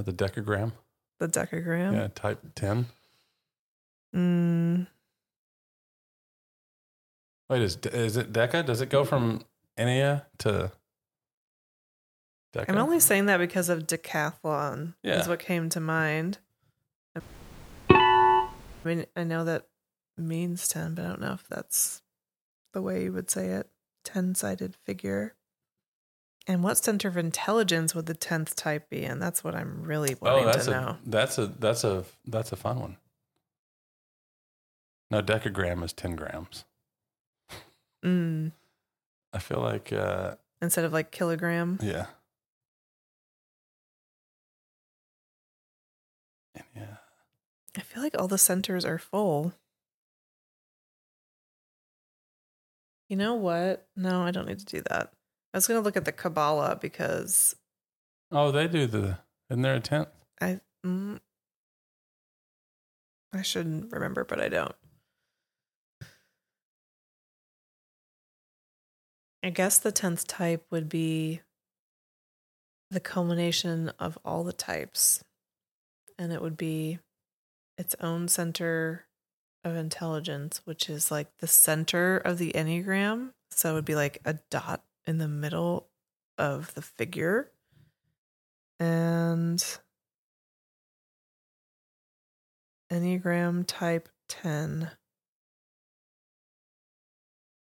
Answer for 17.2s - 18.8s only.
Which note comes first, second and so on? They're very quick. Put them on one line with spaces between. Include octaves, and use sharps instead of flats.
F#4 A5 B5